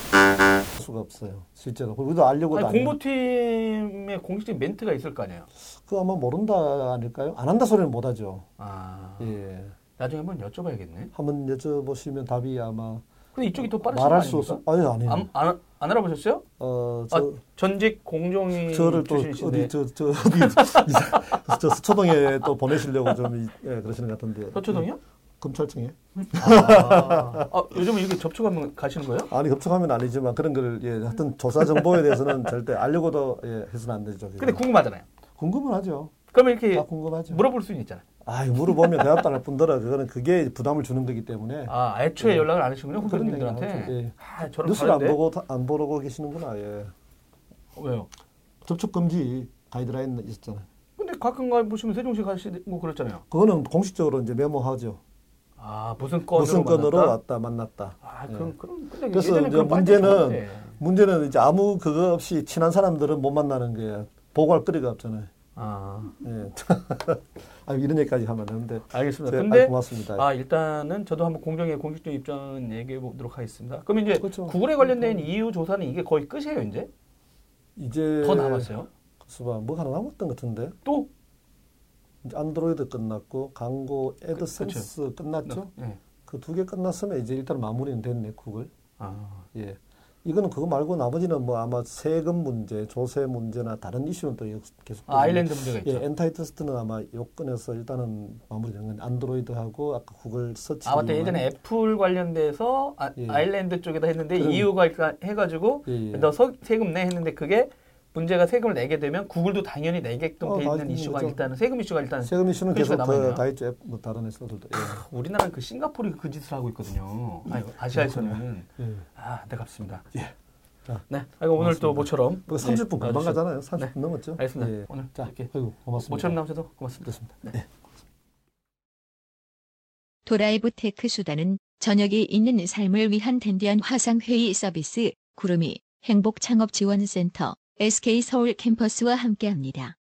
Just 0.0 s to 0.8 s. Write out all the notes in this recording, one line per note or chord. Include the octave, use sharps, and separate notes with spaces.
G2
G2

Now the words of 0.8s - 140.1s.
수가 없어요. 실제로. 우리도 알려고도 아니. 공보팀의 공식적인 멘트가 있을 거 아니에요. 그거 아마 모른다 아닐까요? 안 한다 소리는 못 하죠. 아 예. 나중에 한번 여쭤봐야겠네. 한번 여쭤보시면 답이 아마 근데 이쪽이 더 빠르신 말할 거 수? 없어. 아니 아니에요. 안, 안, 안 알아보셨어요? 어, 저, 아, 전직 공정위 저를 또 출신이신데 어디 저, 저 어디 이사- 저 서초동에 또 보내시려고 좀 이- 예, 그러시는 것 같은데. 서초동이요? 검찰청에? 아, 아, 요즘은 이렇게 접촉하면 가시는 거예요? 아니 협청하면 아니지만 그런 걸 예, 하여튼 조사 정보에 대해서는 절대 알려고도 예, 해서는 안 되죠. 근데 궁금하잖아요. 궁금은 하죠. 그러면 이렇게. 물어볼 수는 있잖아요. 아, 물어보면 대답도 안할 뿐더러 그거는 그게 부담을 주는 거기 때문에 아, 애초에 연락을 안 하시군요, 그런 후배님들한테. 예. 아, 저런 뉴스를 안 다른데? 보고 다- 안 보고 계시는구나. 예. 왜요? 접촉 금지 가이드라인 있었잖아요. 근데 가끔 가 보시면 세종시 가시고 그랬잖아요. 그거는 공식적으로 이제 메모하죠. 아, 무슨 건으로 무슨 건으로 만났다? 왔다 만났다. 아, 예. 그럼 그럼 근데 그래서 이제 문제는. 문제는 이제 아무 그거 없이 친한 사람들은 못 만나는 거예요. 보고할 거리가 없잖아요. 아, 예. 아, 이런 얘기까지 하면 안 되는데. 알겠습니다. 제- 근데 아, 고맙습니다. 아, 일단은 저도 한번 공정위 공식적 입장은 얘기해 보도록 하겠습니다. 그럼 이제 그렇죠. 구글에 관련된 EU 조사는 이게 거의 끝이에요, 이제? 이제 더 남았어요? 수봐 뭐가 하나 남았던 것 같은데. 또? 이제 안드로이드 끝났고 광고 애드센스 끝났죠. 네. 그두 개 끝났으면 이제 일단 마무리는 됐네 구글. 아, 예. 이거는 그거 말고 나머지는 뭐 아마 세금 문제, 조세 문제나 다른 이슈는 또 계속. 아, 아일랜드 문제가 있죠. 예, antitrust는 아마 요건에서 일단은 마무리된 건 안드로이드하고 아까 구글 서치. 아, 맞다. 예전에 애플 관련돼서 아, 예. 일랜드 쪽에다 했는데 EU가 해가지고 예, 예. 너 서- 세금 내 했는데 그게 문제가 세금을 내게 되면 구글도 당연히 내게끔 어, 돼 있는 이슈가 그렇죠. 일단은 세금 이슈가 일단 세금 이슈는 그 계속. 다 있죠. 앱, 뭐 다른 회사들도. 예. 우리나라는 그 싱가포르 그 짓을 하고 있거든요. 아니, 아시아에서는 예. 아 안타깝습니다. 예. 자, 네, 아이고 오늘 또 모처럼 뭐 30분 금방 나와주셔서- 가잖아요. 30분 네. 넘었죠. 알겠습니다. 예. 오늘 자, 이렇게 아이고, 고맙습니다. 모처럼 나오셔서 고맙습니다. 됐습니다. 네. 도라이브 테크 수다는 저녁이 있는 삶을 위한 댄디한 화상회의 서비스 구름이 행복창업지원센터 SK서울 캠퍼스와 함께합니다.